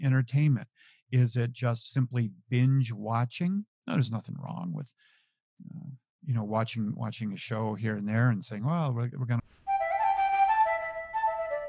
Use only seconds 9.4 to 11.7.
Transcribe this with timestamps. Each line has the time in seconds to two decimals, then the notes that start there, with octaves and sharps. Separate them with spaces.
9.67 G5
9.80 E5
9.91 G5
9.99 A5
10.04 G5
10.16 G5
10.32 G5
10.48 A5
10.65 E5
10.81 E5
11.14 A5
11.27 E5
11.38 E5
11.50 D5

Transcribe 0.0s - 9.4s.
entertainment? Is it just simply binge watching? No, there's nothing wrong with uh, you know watching watching a show here and there and saying well we're, we're going